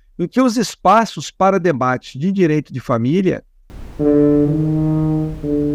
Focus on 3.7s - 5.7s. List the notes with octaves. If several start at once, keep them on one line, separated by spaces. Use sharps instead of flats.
D3
D#3
D3